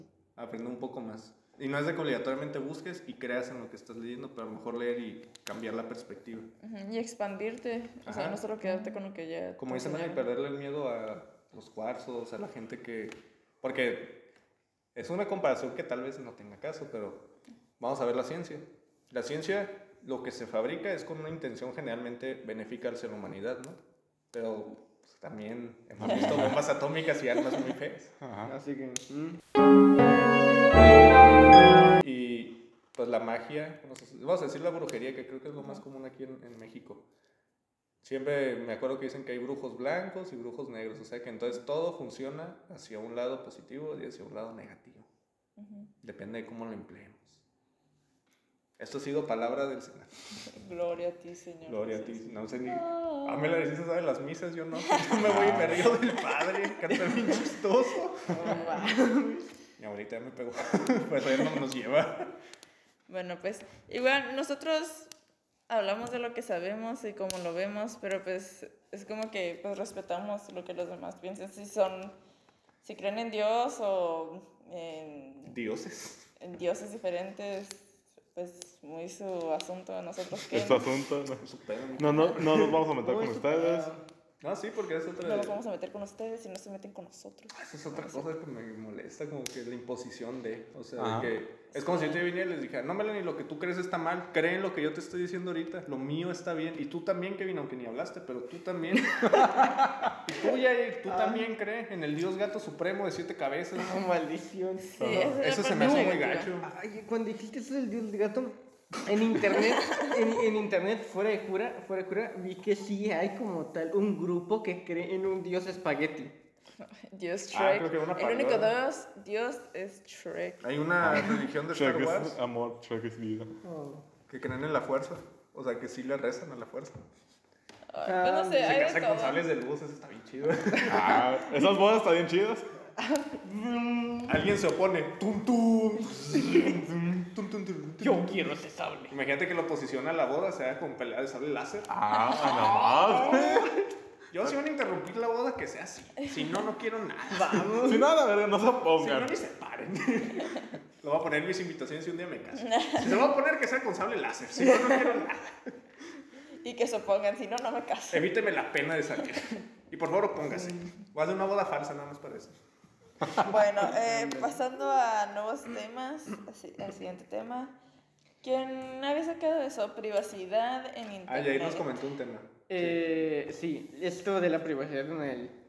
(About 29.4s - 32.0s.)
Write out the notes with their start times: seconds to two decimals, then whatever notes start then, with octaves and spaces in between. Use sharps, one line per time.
29.55 G3 C#4 G#4
29.98 C#3 A#3 B3 C#5
30.73 D#2 A#2 A3 A4 E5 G5
31.10 D#4 C5
31.53 E3 F#3 G#6